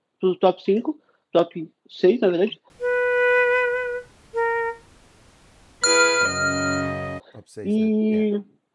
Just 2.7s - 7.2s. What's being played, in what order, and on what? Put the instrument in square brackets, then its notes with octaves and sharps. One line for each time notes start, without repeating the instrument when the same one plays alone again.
[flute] B4
A#4
[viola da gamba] E4 G#4 B4 [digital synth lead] F6
[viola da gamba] F#2 C#3 D#5